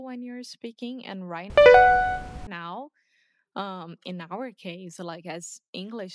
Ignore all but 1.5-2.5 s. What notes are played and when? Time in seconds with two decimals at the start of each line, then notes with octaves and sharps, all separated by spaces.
1.57 D5
1.66 B4
1.74 F#5